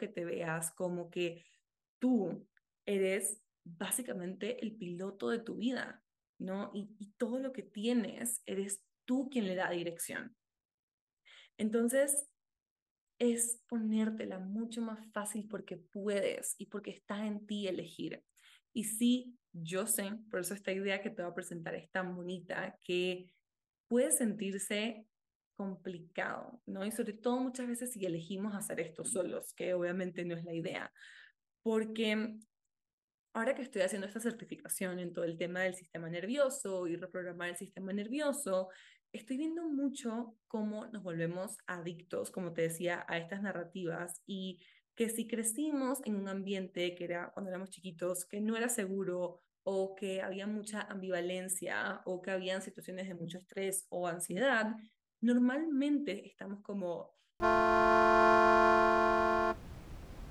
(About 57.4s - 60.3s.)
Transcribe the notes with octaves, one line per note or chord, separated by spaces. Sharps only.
A3 F4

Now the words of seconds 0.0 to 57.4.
que te veas como que tú eres básicamente el piloto de tu vida, ¿no? Y, todo lo que tienes, eres tú quien le da dirección. Entonces, es ponértela mucho más fácil porque puedes y porque está en ti elegir. Y sí, yo sé, por eso esta idea que te voy a presentar es tan bonita, que puede sentirse complicado, ¿no? Y sobre todo muchas veces si elegimos hacer esto solos, que obviamente no es la idea, porque ahora que estoy haciendo esta certificación en todo el tema del sistema nervioso y reprogramar el sistema nervioso, estoy viendo mucho cómo nos volvemos adictos, como te decía, a estas narrativas y que si crecimos en un ambiente que era cuando éramos chiquitos, que no era seguro o que había mucha ambivalencia o que habían situaciones de mucho estrés o ansiedad, normalmente estamos como